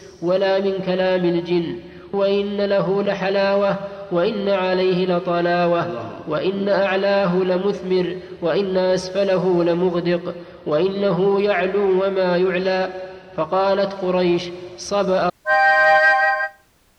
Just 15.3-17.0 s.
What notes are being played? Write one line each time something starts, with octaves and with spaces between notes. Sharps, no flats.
D#5 G5 C6 G6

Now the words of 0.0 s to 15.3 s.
ولا من كلام الجن وإن له لحلاوة وإن عليه لطلاوة وإن أعلاه لمثمر وإن أسفله لمغدق وإنه يعلو وما يعلى. فقالت قريش صبأ